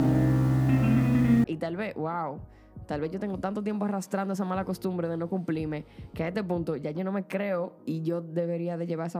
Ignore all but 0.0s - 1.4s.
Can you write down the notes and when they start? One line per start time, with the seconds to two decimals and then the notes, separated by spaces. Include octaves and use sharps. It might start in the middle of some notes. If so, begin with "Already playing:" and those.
Already playing: C2 C3 D#3 C#4
0.69 C4
0.83 A3
0.89 A#3
0.97 B3
1.15 B3
1.24 A#3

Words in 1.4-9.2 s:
Y tal vez, wow, tal vez yo tengo tanto tiempo arrastrando esa mala costumbre de no cumplirme, que a este punto ya yo no me creo y yo debería de llevar esa